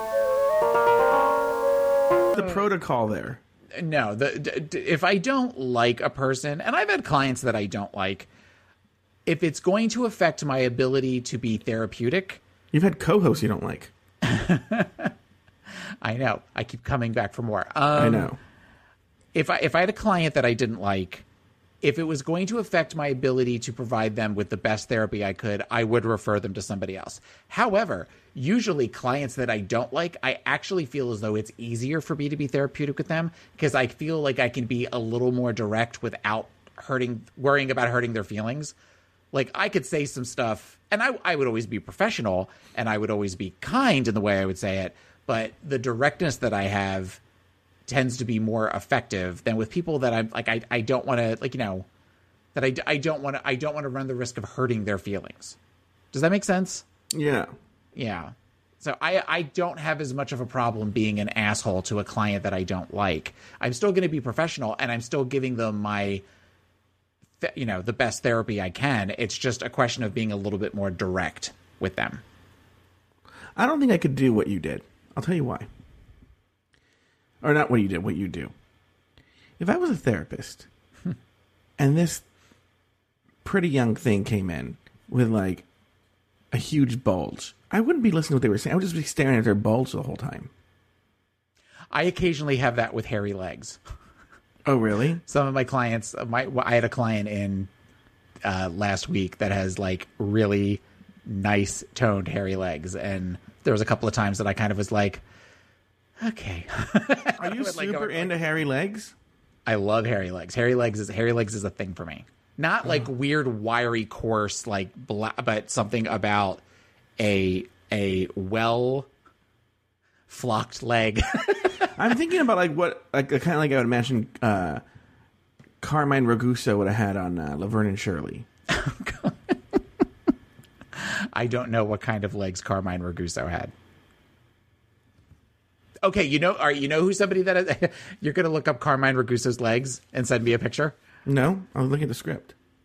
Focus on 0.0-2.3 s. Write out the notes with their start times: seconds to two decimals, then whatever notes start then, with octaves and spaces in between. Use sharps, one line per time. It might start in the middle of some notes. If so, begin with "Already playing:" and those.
Already playing: A3
0.12 C#5
0.25 C5
0.37 C#5
0.49 D#5
0.62 A#3 D5
0.74 A#3
0.86 A#3
0.99 C4
1.12 C#4
1.61 C#5
2.10 F4